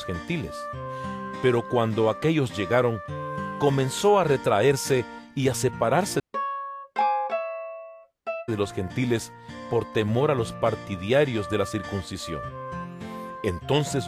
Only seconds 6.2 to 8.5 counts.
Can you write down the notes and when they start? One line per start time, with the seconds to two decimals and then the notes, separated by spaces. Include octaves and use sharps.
6.34 C#5
6.96 C5 G#5 D6
7.30 C#5 E5
8.27 E5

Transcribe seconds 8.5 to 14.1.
de los gentiles por temor a los partidarios de la circuncisión. Entonces